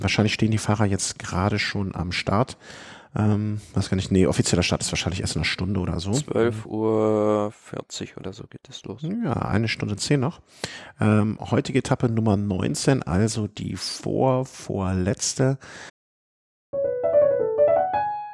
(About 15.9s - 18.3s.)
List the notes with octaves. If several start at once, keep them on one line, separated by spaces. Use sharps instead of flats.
C#5
B4
E5
D5
C#5
B4
A4
D5
E5
F#5
G#5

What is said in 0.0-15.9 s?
Wahrscheinlich stehen die Fahrer jetzt gerade schon am Start. Ähm, weiß gar nicht, nee, offizieller Start ist wahrscheinlich erst in einer Stunde oder so. 12 Uhr 40 oder so geht es los. Ja, eine Stunde zehn noch. Ähm, heutige Etappe Nummer 19, also die vor, vorletzte